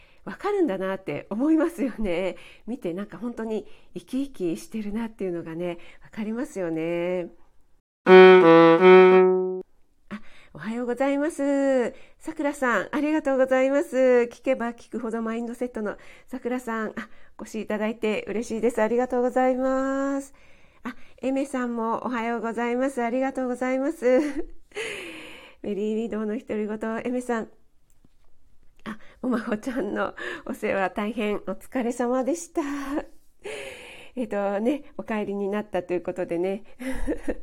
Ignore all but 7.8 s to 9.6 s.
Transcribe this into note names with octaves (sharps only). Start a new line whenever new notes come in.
F#3
E3
F#3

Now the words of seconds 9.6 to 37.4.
あ、おはようございます。さくらさん、ありがとうございます。聞けば聞くほどマインドセットのさくらさん、あ、お越しいただいて嬉しいです。ありがとうございます。あ、エメさんもおはようございます。ありがとうございます。メリーリードの独り言、エメさん。あ、おまほちゃんのお世話大変お疲れ様でした。えっとね、お帰りになったということでね。